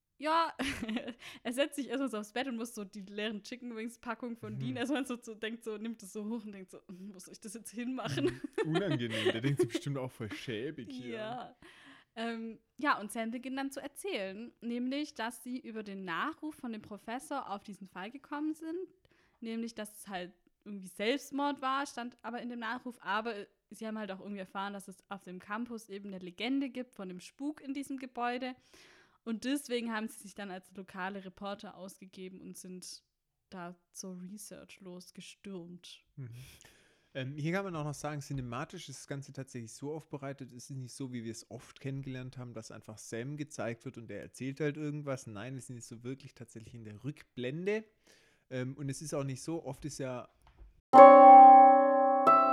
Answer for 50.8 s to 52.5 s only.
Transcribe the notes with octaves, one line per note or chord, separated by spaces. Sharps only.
C4 D4 C#5
E5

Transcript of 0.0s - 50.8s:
ja, er setzt sich erstmal so aufs Bett und muss so die leeren Chicken Wings Packung von Mhm. Dean erstmal so, so denkt so, nimmt es so hoch und denkt so, "Hm, soll ich das jetzt hinmachen? Unangenehm. Der denkt sich bestimmt auch voll schäbig hier. Ja. Ähm, ja, und Sam beginnt dann zu erzählen, nämlich, dass sie über den Nachruf von dem Professor auf diesen Fall gekommen sind, nämlich, dass es halt irgendwie Selbstmord war, stand aber in dem Nachruf, aber sie haben halt auch irgendwie erfahren, dass es auf dem Campus eben eine Legende gibt von dem Spuk in diesem Gebäude und deswegen haben sie sich dann als lokale Reporter ausgegeben und sind da zur Research losgestürmt. Ähm, hier kann man auch noch sagen, cinematisch ist das Ganze tatsächlich so aufbereitet. Es ist nicht so, wie wir es oft kennengelernt haben, dass einfach Sam gezeigt wird und der erzählt halt irgendwas. Nein, es ist nicht so wirklich tatsächlich in der Rückblende. Ähm, und es ist auch nicht so, oft ist ja,